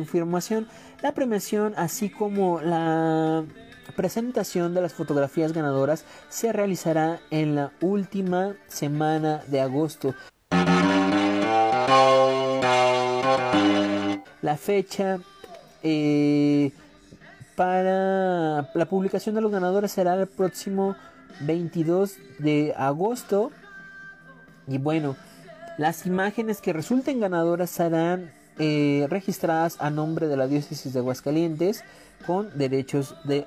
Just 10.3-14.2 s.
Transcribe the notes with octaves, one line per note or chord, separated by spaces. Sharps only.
F2
F2
F#2
G2
A2
B2
C3
B2
C3
B2
G2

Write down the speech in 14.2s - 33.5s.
La fecha eh, para la publicación de los ganadores será el próximo 22 de agosto. Y bueno, las imágenes que resulten ganadoras serán eh, registradas a nombre de la diócesis de Aguascalientes con derechos de